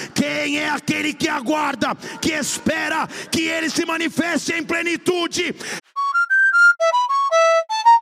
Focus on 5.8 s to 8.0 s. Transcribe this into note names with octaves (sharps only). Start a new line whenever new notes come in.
C#6
F6
G6
F6
E5
B5
C#6
E5
A5
A#5